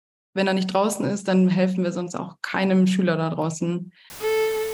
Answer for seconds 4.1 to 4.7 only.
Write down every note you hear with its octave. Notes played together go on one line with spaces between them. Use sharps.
A4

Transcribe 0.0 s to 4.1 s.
Wenn er nicht draußen ist, dann helfen wir sonst auch keinem Schüler da draußen